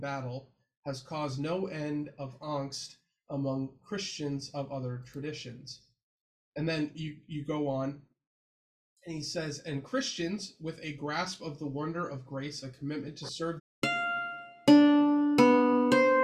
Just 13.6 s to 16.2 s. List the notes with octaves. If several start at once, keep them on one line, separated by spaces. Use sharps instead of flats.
F5
D4
B3
C5